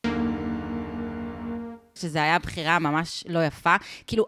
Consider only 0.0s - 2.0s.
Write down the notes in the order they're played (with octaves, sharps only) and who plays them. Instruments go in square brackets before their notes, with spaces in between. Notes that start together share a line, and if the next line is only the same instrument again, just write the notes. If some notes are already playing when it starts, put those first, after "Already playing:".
[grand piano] F#1 D#2 D3 [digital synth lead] A#3